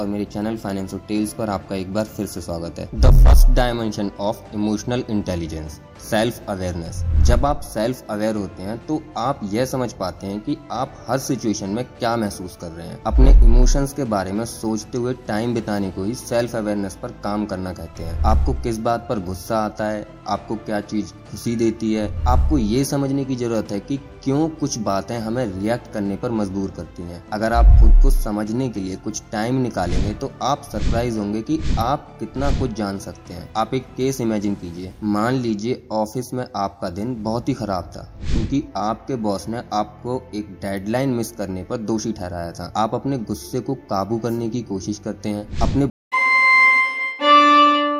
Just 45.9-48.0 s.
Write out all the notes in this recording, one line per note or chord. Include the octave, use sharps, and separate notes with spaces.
C6
D4 D5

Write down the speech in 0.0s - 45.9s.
और मेरे चैनल फाइनेंस टेल्स पर आपका एक बार फिर से स्वागत है। The first dimension of emotional intelligence self awareness जब आप सेल्फ अवेयर होते हैं तो आप यह समझ पाते हैं कि आप हर सिचुएशन में क्या महसूस कर रहे हैं? अपने इमोशंस के बारे में सोचते हुए टाइम बिताने को ही सेल्फ अवेयरनेस पर काम करना कहते हैं। आपको किस बात पर गुस्सा आता है? आपको क्या चीज़ खुशी देती है? आपको ये समझने की ज़रूरत है कि क्यों कुछ बातें हमें रिएक्ट करने पर मजबूर करती हैं? अगर आप खुद को समझने के लिए कुछ टाइम निकालेंगे तो आप सरप्राइज़ होंगे कि आप कितना कुछ जान सकते हैं। आप एक केस इमेजिन कीजिए। मान लीजिए ऑफ़िस में आपका दिन बहुत ही खराब था, क्योंकि आपके बॉस ने आपको एक डेडलाइन मिस करने पर दोषी ठहराया था। आप अपने गुस्से को काबू करने की कोशिश करते हैं, अपने